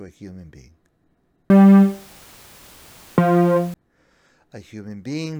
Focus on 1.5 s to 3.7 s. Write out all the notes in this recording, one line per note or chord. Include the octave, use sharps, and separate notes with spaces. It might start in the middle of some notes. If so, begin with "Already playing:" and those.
Already playing: G3
F3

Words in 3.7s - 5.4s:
A human being